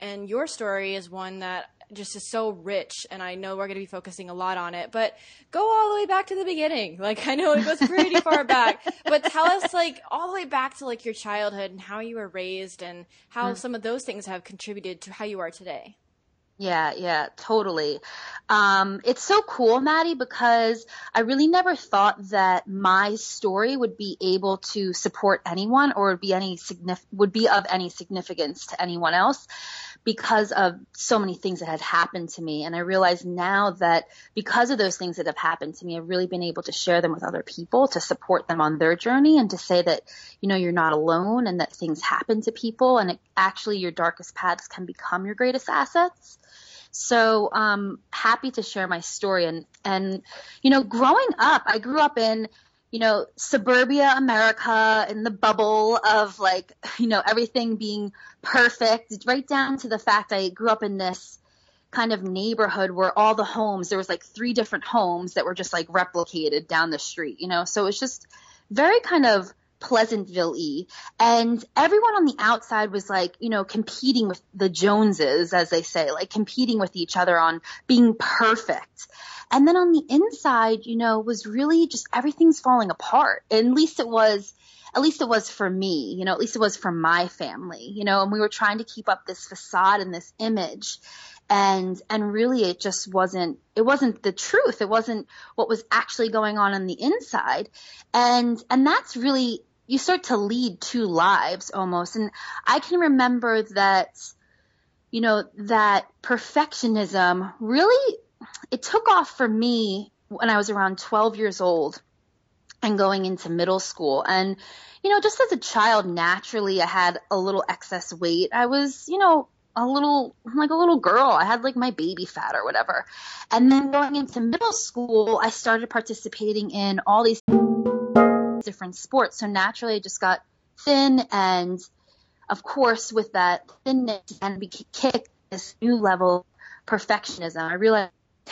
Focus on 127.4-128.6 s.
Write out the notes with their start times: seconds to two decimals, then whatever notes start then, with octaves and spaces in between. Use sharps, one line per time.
127.48 A3 A#3 G4
127.86 B4
128.15 A#3 G#4 C5 D#5 F5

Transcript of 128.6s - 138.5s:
different sports. So naturally, I just got thin and of course with that thinness and we kick this new level of perfectionism. I realized the